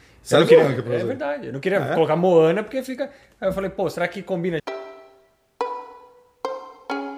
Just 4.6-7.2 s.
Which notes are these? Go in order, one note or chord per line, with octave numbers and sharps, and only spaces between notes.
G4 E5
B4
C5
C#4 G#4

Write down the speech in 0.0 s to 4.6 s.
Queria- Joana, que é é você? verdade. Eu não queria Ah, é? colocar Moana porque fica. Aí eu falei, pô, será que combina?